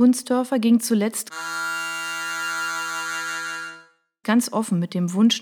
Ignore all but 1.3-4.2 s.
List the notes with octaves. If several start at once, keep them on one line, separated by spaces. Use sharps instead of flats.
E3 F6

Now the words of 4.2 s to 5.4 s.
ganz offen mit dem Wunsch